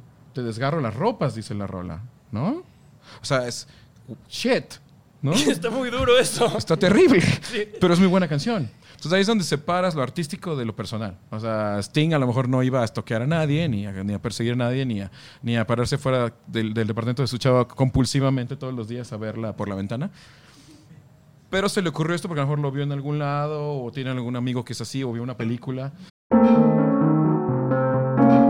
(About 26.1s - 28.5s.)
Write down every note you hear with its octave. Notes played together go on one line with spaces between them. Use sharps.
A3 A#3 C4
D#3
C#4
D#3
F#3
C3
C4
C3
A3 A#3 C#4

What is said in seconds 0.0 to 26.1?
te desgarro las ropas, dice la rola, ¿no? O sea, es shit, ¿no? Está muy duro eso. Está terrible, pero es muy buena canción. Entonces ahí es donde separas lo artístico de lo personal. O sea, Sting a lo mejor no iba a estoquear a nadie, ni a, ni a perseguir a nadie, ni a, ni a pararse fuera del, del departamento de su chava compulsivamente todos los días a verla por la ventana. Pero se le ocurrió esto porque a lo mejor lo vio en algún lado, o tiene algún amigo que es así, o vio una película.